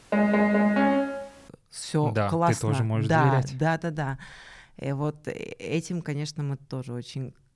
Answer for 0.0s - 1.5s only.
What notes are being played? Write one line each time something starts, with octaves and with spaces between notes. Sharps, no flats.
G#3
G#3
G#3
C#4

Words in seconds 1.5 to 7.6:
все да, классно. ты тоже можешь да, доверять. Да, да, да. И вот этим, конечно, мы тоже очень